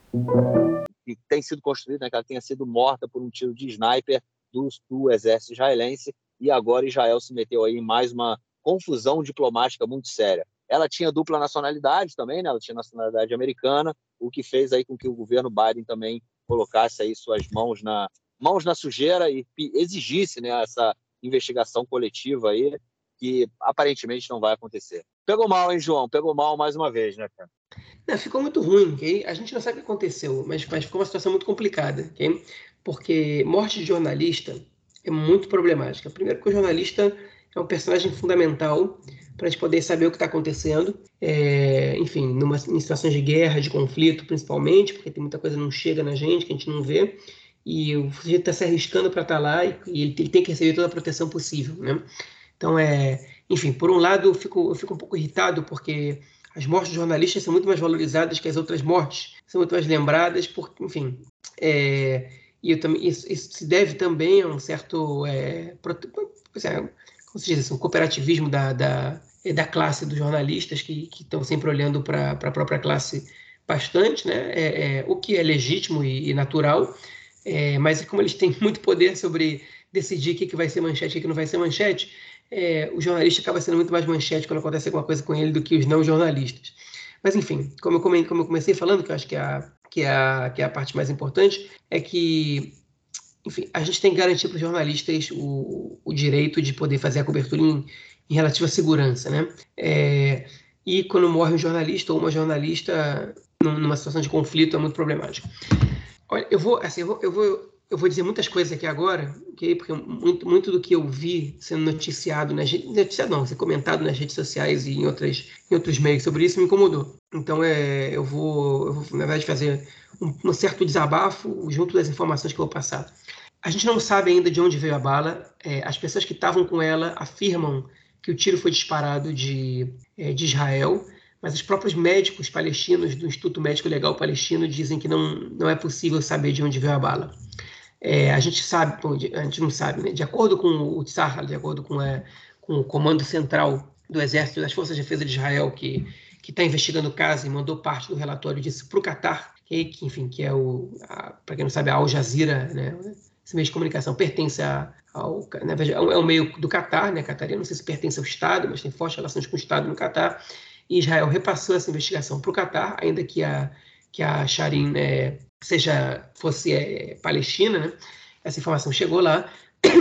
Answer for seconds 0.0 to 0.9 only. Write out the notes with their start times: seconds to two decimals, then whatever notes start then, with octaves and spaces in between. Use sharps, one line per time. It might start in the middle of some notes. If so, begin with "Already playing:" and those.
0.13 B2
0.28 B4
0.34 B2 C5
0.45 C#5
0.54 E3 D5